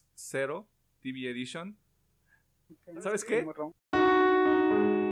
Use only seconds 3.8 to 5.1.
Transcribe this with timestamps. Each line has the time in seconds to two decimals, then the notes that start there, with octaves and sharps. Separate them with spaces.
3.93 D#4 F#4
4.19 D#4
4.45 D#4
4.71 G#3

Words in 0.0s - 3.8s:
Zero TV Edition. ¿Sabes qué?